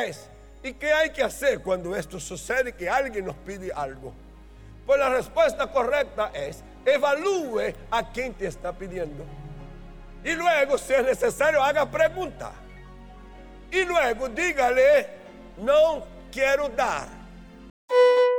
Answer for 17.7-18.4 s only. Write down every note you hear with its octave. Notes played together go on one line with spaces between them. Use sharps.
B4